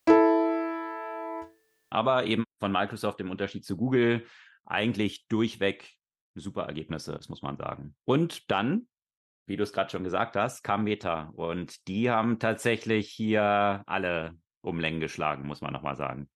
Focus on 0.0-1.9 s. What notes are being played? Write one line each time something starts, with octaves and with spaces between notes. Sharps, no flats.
E4 A4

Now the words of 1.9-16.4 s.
Aber eben von Microsoft im Unterschied zu Google eigentlich durchweg super Ergebnisse, das muss man sagen. Und dann, wie du es gerade schon gesagt hast, kam Meta und die haben tatsächlich hier alle um Längen geschlagen, muss man nochmal sagen.